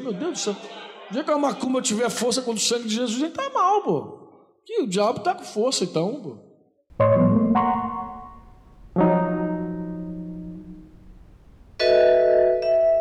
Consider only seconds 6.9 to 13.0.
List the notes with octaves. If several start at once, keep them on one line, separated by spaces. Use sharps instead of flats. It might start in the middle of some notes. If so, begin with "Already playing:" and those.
A2 C#5 D#5 C6
F3 G3 B3
A3 A#3
F#5 A#5 C6 C#6
F3 F#3 D#4
F#4 A4 B4 D#5 E5
E5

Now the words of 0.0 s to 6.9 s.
Meu Deus do céu. O dia que a macumba tiver força contra o sangue de Jesus, ele está mal, pô. Que o diabo está com força, então, pô.